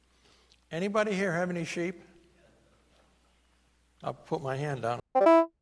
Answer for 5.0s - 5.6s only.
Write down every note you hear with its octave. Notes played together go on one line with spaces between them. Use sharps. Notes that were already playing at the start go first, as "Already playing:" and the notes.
C4
G3
E4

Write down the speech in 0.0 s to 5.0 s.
Anybody here have any sheep? I'll put my hand down.